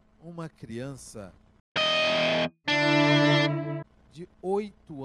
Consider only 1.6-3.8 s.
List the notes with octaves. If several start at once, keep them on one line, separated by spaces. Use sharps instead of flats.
E2 D#5
D3 D4 E4